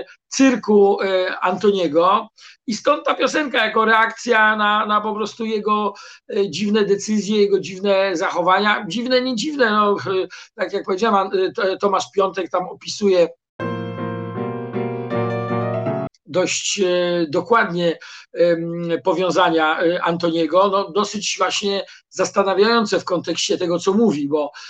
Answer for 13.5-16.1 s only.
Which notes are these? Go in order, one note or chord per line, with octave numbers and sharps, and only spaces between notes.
A2 F3 A#3 C5
A2 F3 A#3
B2 G3 A#3
B2 G3 A#3
A#2 F#3 A#3 D5
D5
A#2 F#3 A#3 D5
D#5
E5
C#3 F#3 A3 E5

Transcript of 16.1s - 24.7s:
dość dokładnie powiązania Antoniego, no dosyć właśnie zastanawiające w kontekście tego, co mówi, bo,